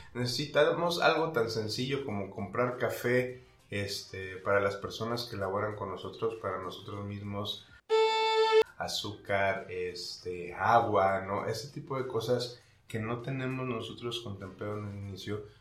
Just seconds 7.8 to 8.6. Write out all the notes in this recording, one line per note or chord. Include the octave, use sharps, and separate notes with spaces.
A4